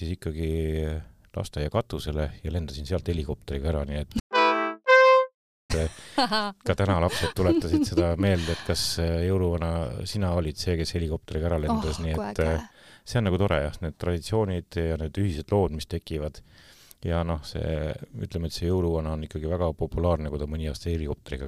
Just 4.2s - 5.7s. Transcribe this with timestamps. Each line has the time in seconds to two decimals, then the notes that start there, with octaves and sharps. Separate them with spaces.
4.32 A3 E4 G4 B4
4.87 C5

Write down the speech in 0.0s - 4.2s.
siis ikkagi lasteaia katusele ja lendasin sealt helikopteriga ära, nii et